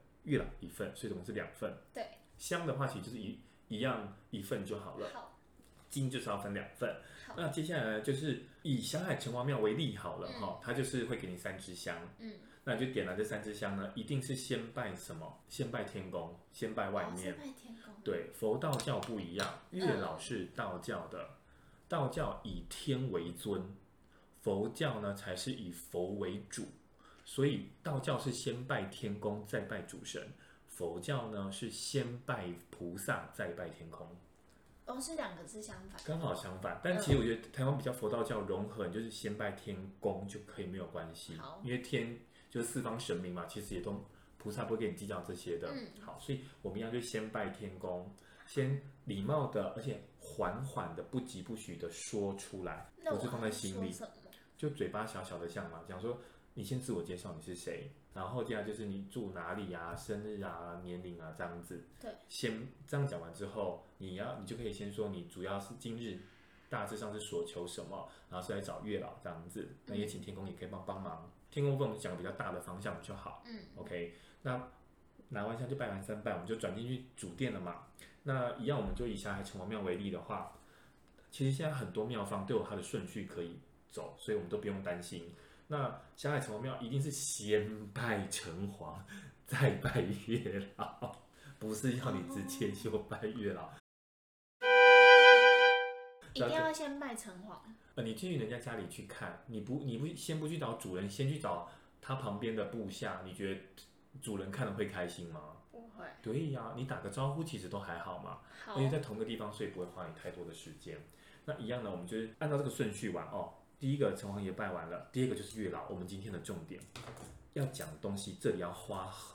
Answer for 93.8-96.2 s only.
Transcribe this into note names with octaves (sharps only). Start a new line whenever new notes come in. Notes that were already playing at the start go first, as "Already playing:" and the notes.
B4 G5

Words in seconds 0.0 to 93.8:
月老一份，所以总共是两份。对，香的话其实就是一一样一份就好了。好。金就是要分两份，那接下来呢，就是以小海城隍庙为例好了哈，他、嗯、就是会给你三支香，嗯，那你就点了这三支香呢，一定是先拜什么？先拜天公，先拜外面，哦、拜天公。对，佛道教不一样，月老是道教的，嗯、道教以天为尊，佛教呢才是以佛为主，所以道教是先拜天公再拜主神，佛教呢是先拜菩萨再拜天空。哦，是两个字相反，刚好相反。但其实我觉得台湾比较佛道教融合，你就是先拜天公就可以没有关系，好。因为天就是四方神明嘛，其实也都菩萨不会跟你计较这些的。嗯，好，所以我们要就先拜天公，先礼貌的，而且缓缓的、不急不徐的说出来，不是放在心里，就嘴巴小小的像嘛，讲说你先自我介绍你是谁。然后接下来就是你住哪里啊，生日啊，年龄啊，这样子。对。先这样讲完之后，你要你就可以先说你主要是今日大致上是所求什么，然后是来找月老这样子。那也请天公也可以帮帮忙。天公为我们讲比较大的方向就好。嗯。OK，那 拿完香就拜完三拜，我们就转进去主殿了嘛。那一样，我们就以霞海城隍庙为例的话，其实现在很多庙方都有它的顺序可以走，所以我们都不用担心。那霞海城隍庙一定是先拜城隍，再拜月老，不是要你直接就拜月老。